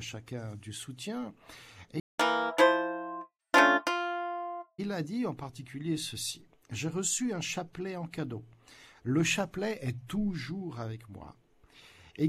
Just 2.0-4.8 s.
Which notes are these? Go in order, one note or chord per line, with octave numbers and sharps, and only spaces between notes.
E3 A#3
F3 E4 F4 C5
A3 C#4 D4 F4
F4